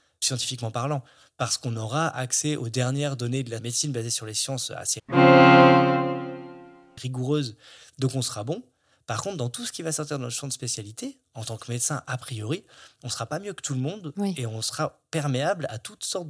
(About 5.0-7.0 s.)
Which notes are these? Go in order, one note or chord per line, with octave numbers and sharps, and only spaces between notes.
C#3 F3 C4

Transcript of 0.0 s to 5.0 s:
scientifiquement parlant, parce qu'on aura accès aux dernières données de la médecine basée sur les sciences assez